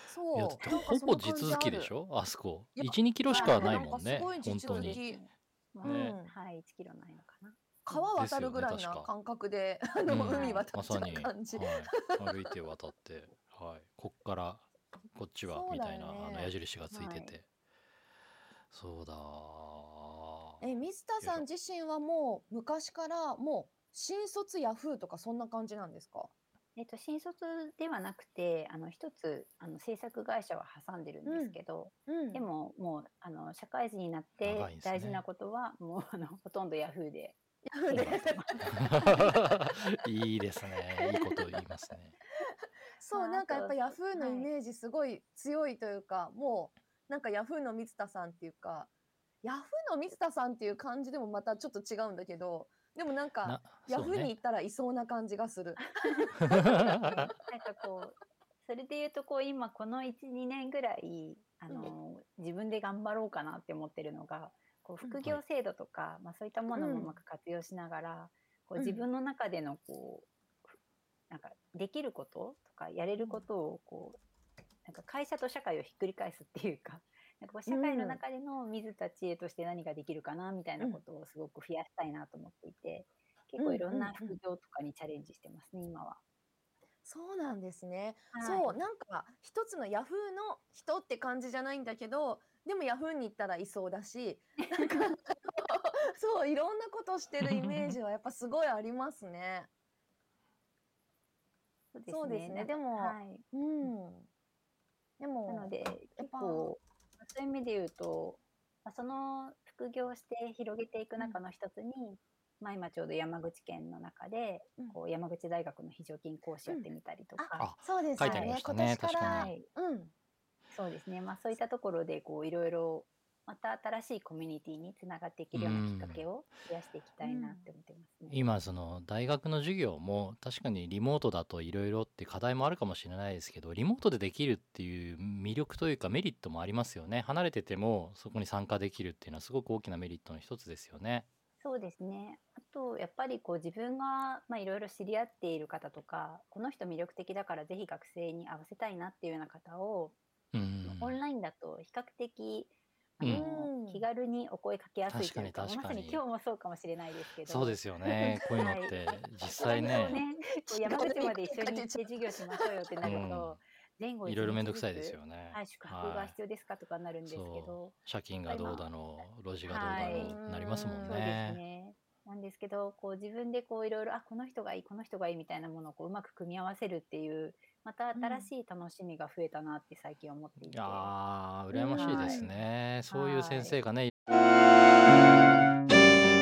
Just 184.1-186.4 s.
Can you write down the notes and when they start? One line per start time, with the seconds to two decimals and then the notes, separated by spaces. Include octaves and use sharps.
184.30 A#2 C4 E4 F5 F#5
185.05 C#3
185.88 F#2 G3 D5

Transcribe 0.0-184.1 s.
そう。ほぼ地続きでしょ？あそこ。いや12キロしかないもんね。なんかすごい地本当続きに まあねはい1キロないのかな。川渡るぐらいな感覚で、あのうん。海渡っちゃう感じ。はい、歩いて渡って、はい、こっからこっちはそうだみたいな、あの矢印がついてて、はそうだえ水田さん自身はもう昔からもう新卒ヤフーとかそんな感じなんですか？えっと、新卒ではなくてあの一つあの制作会社は挟んでるんですけど、うん。でももうあの社会人になって長いんですね。大事なことは、もうあのほとんどヤフーでヤフーで。いいですね。いいこと言いますね。そうなんかやっぱヤフーのはい。イメージすごい強いというか、もうなんかヤフーの水田さんっていうかヤフーの水田さんっていう感じでもまたちょっと違うんだけどでもなんかなヤフーに行ったらいそうな感じがする。なんかこう それで言うとこう今この12年ぐらいあの、自分で頑張ろうかなって思ってるのが こう副業制度とか、まあ、そういったものもうまく活用しながら、こううん自分の中でのこうふなんかできることとかやれることをこうなんか会社と社会をひっくり返すっていうか。なんかこう社会の中での水田知恵として何ができるかなみたいなことをすごく増やしたいなと思っていて、結構いろんな副業とかにチャレンジしてますね今は。そうなんですね。はい。そうなんか一つのヤフーの人って感じじゃないんだけどでもヤフーに行ったらいそうだしなんかそういろんなことしてるイメージはやっぱすごいありますね。そうですね。なんかでもはい、うん、でもなので結ぱ構そういう意味で言うと、まあ、その副業して広げていく中の一つに、まあ、今ちょうど山口県の中で、うん。こう山口大学の非常勤講師やってみたりとか、あそうですよね。ね。今年から、はい、うん、そうですね、まあ、そういったところでこういろいろまた新しいコミュニティにつながっていけるようなきっかけを増やしていきたいなって思ってますね。今その大学の授業も確かにリモートだといろいろって課題もあるかもしれないですけどリモートでできるっていう魅力というかメリットもありますよね離れててもそこに参加できるっていうのはすごく大きなメリットの一つですよね。そうですね。あとやっぱりこう自分がまあいろいろ知り合っている方とか、この人魅力的だからぜひ学生に合わせたいなっていうような方を、うんオンラインだと比較的あうん。の、気軽にお声かけやすいというか、確かに確かに。まさに今日もそうかもしれないですけど。そうですよね。こういうのって実際そうね。こう山口まで一緒に行って授業しましょうよってなると、前後いろいろ面倒くさいですよね。はい、宿泊が必要ですかとかになるんですけど、そう借金がどうだの路地がどうだはいのなりますもんそうですね。ね。なんですけどこう自分でこういろいろあこの人がいいこの人がいいみたいなものをこううまく組み合わせるっていうまた新しい楽しみが増えたなって最近思っていて、いやー羨ましいですね、そういう先生がねい。